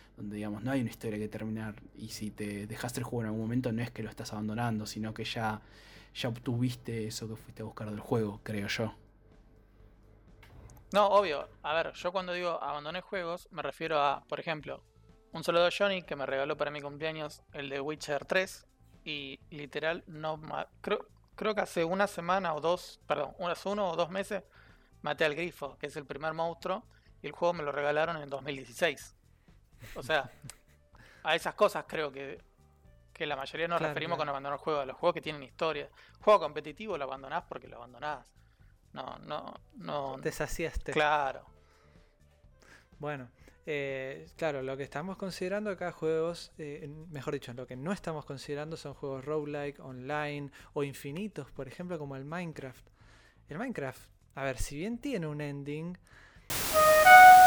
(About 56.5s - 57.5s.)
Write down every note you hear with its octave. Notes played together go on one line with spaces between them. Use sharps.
D#5
F#5